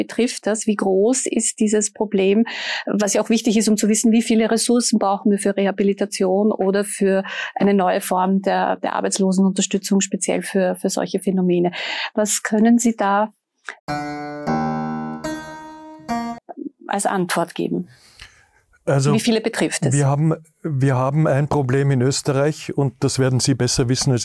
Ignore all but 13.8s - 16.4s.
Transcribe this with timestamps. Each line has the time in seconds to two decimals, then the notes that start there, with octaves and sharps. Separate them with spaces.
13.88 D3
14.47 D#2
15.24 D#4
16.09 A#3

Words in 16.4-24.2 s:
als Antwort geben? Also, Wie viele betrifft es? Wir haben, wir haben ein Problem in Österreich und das werden Sie besser wissen als